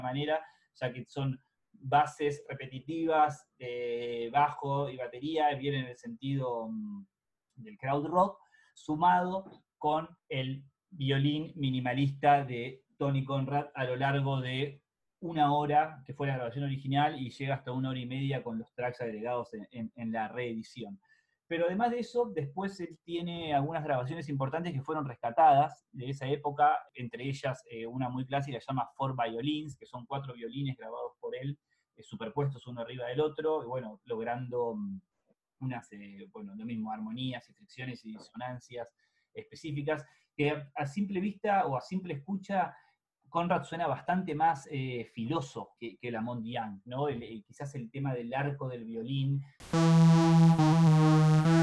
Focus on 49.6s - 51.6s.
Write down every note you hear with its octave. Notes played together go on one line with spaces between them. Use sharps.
E3
D#3
E3
D#3
E3